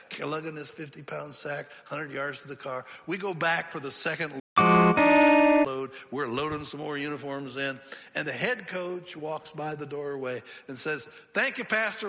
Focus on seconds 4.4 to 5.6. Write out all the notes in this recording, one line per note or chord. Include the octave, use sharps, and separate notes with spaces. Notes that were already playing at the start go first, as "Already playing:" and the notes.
F3 G#3 F#4 D6
D4 D#4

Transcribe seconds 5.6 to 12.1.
load. We're loading some more uniforms in. And the head coach walks by the doorway and says, thank you, Pastor